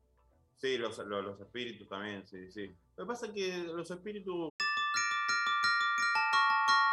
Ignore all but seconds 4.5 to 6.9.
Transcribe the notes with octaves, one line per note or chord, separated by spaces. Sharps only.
D6 A6 E7
D6
F6 A#6 D7
D6
F6 A#6 D7
D6
F6 A#6 D7
D6
F6 A#6 D7
A5
C#6 F6 A#6
A5
C#6 F6 A#6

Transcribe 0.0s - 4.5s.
Sí, los, los, los espíritus también, sí, sí. Lo que pasa es que los espíritus,